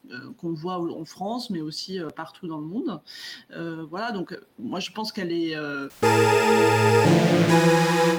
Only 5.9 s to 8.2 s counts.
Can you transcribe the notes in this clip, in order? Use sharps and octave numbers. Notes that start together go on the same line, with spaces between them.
A2 G#4 A#4 A5 D#7 E7
A2 D3 E3 F3
E3 F3 B4 G#5 A#6 D#7